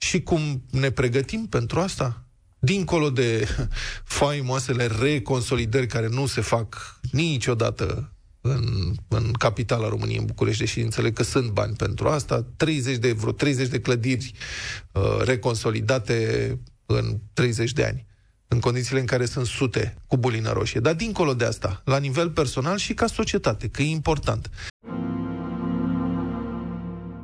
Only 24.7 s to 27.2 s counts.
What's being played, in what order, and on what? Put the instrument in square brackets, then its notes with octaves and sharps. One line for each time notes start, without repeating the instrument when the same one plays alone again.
[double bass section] C2 G#2 E3 F3 A#3 C4